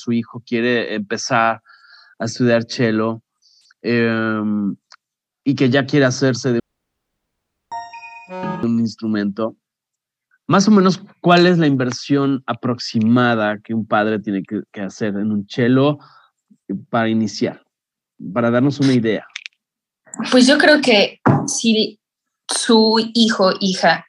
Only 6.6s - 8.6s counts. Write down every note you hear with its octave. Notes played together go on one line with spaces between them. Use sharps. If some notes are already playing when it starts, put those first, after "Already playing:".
F5 A#5
D#7
F#3
E3 F3 G#3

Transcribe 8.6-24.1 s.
un instrumento, más o menos, ¿cuál es la inversión aproximada que un padre tiene que, que hacer en un cello para iniciar? Para darnos una idea. Pues yo creo que si su hijo, hija,